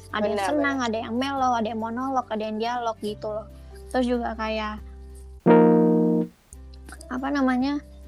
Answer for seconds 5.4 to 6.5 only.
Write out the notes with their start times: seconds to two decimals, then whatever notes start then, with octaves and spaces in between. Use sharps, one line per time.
5.46 F3 A#3 D#4 A#4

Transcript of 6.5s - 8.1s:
apa namanya